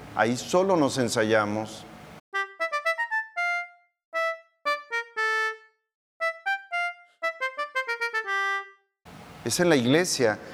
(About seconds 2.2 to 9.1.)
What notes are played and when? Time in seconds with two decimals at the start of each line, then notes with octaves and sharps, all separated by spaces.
2.34 G4
2.60 E5
2.73 D5
2.86 E5
2.99 A#5
3.11 A5
3.37 F5
4.15 E5
4.66 D5
4.92 A#4
5.17 A4
6.21 E5
6.46 G5
6.72 F5
7.23 E5
7.41 C5
7.58 D5
7.75 C5
7.88 A#4
8.01 A#4
8.14 A4
8.27 G4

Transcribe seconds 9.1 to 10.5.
Es en la iglesia